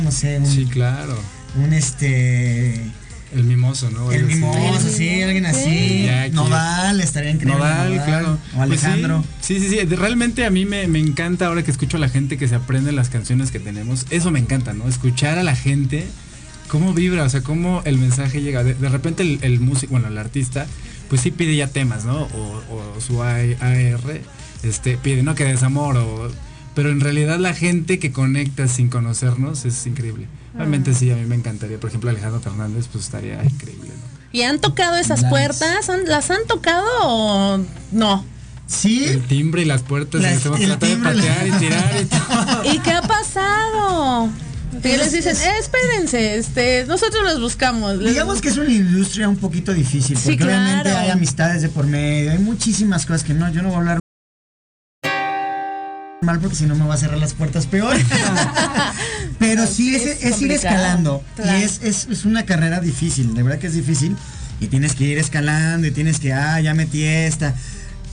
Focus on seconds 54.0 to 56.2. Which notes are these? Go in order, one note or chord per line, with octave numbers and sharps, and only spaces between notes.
D#4 G4 C#5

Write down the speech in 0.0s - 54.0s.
No sé, un, Sí, claro. un este. El mimoso, ¿no? El mimoso, sí, alguien así. Jackie. Nodal, estaría increíble. Nodal, claro. O Pues sí, Alejandro. sí, sí, sí, Realmente a mí me, me encanta ahora que escucho a la gente que se aprende las canciones que tenemos. Eso me encanta, ¿no? Escuchar a la gente cómo vibra, o sea, cómo el mensaje llega. De, de repente el, el músico, bueno, el artista, pues sí pide ya temas, ¿no? O, o su AR, este, pide, ¿no? Que desamor, o, pero en realidad la gente que conecta sin conocernos es increíble. Realmente sí, a mí me encantaría. Por ejemplo, Alejandro Fernández, pues estaría increíble, ¿no? ¿Y han tocado esas puertas? ¿Han- ¿Las han tocado o no? Sí. El timbre y las puertas, Las- y el de patear y tirar y todo. ¿Y qué ha pasado? Y les dicen, eh, espérense, este, nosotros los buscamos. Digamos que es una industria un poquito difícil, Sí, porque obviamente claro. hay amistades de por medio, hay muchísimas cosas que no, yo no voy a hablar